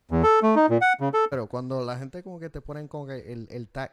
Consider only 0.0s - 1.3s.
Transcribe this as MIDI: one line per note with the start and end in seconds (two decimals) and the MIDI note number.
0.11 0.23 40
0.23 0.40 69
0.43 0.55 57
0.56 0.66 63
0.69 0.78 46
0.81 0.93 78
1.00 1.09 49
1.14 1.25 69